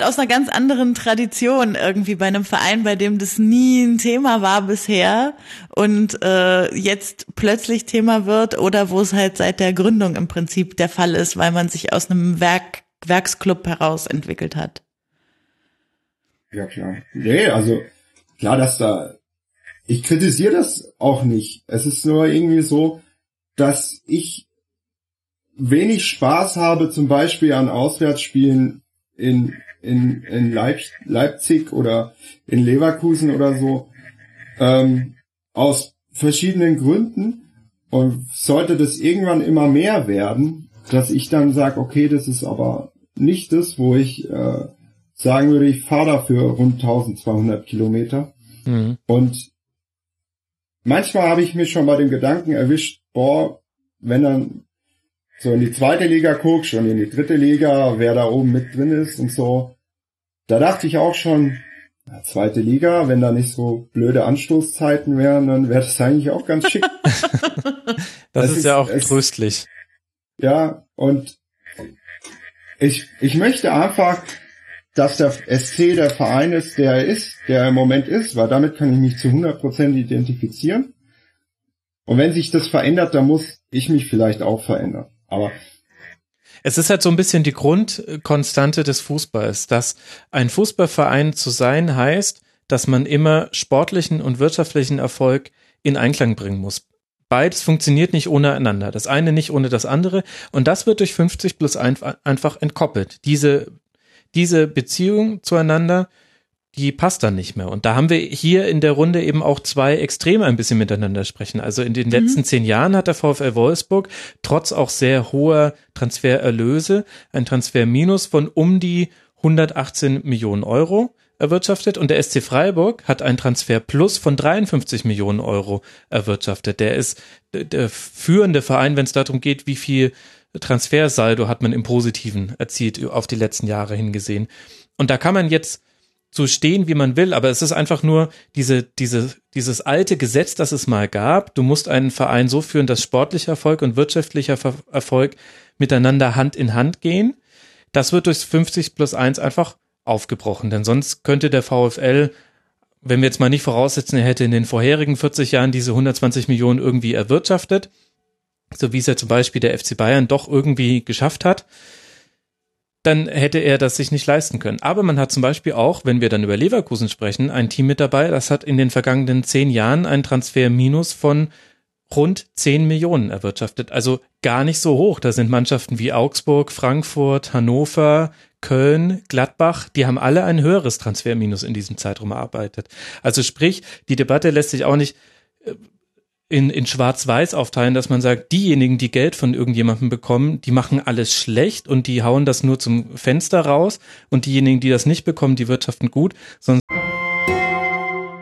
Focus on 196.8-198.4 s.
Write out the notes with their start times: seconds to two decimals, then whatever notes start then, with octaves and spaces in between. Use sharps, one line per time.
196.90 F3 C6
197.47 F#4